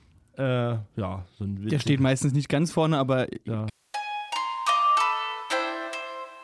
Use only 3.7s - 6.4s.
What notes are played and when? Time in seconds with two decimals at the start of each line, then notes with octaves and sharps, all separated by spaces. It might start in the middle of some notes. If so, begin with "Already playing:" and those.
3.94 G#5
4.32 A#5 C6
4.66 D#5 F5 D6 D#6
4.97 A4 B4
5.50 D4 E4 C5 G5
5.93 C5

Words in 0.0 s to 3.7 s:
äh, ja, so ein Der steht meistens nicht ganz vorne, aber Ja.